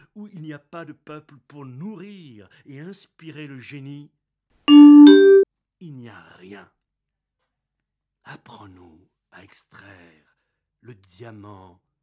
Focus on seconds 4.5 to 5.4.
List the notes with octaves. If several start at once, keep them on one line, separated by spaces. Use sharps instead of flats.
D4
G4